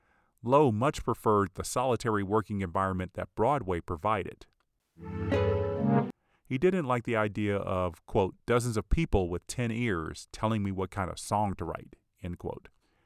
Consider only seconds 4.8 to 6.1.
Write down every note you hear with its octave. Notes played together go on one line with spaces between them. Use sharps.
E2 G2 A4
C#4 G#4 B4
A#2 C#3 G3 G#3 A#3 B3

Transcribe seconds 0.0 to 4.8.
Loewe much preferred the solitary working environment that Broadway provided.